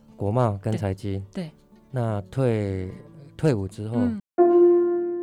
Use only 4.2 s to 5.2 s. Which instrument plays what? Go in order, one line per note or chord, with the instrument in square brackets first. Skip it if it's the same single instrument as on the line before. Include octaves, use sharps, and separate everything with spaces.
[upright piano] F4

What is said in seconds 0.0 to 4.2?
国贸跟财经。对。那退退伍之后，